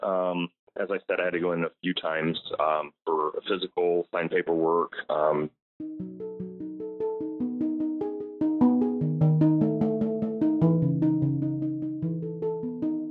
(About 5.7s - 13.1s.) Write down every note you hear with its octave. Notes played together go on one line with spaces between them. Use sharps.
D#4
F#3
A4
F#3
D#4
A4
A4
D#4
B3
D#4
D#4
G#4
G#4
D#4
B3
G#4
D#3
D#3
D#4
A3
A3
A3
A3
D#4
E3
C#3
D#4
C#3
D#4
D#4
D#4
E3
A4
A4
B3
D#4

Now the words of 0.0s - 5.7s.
Um, as I said, I had to go in a few times um, for a physical, sign paperwork, um,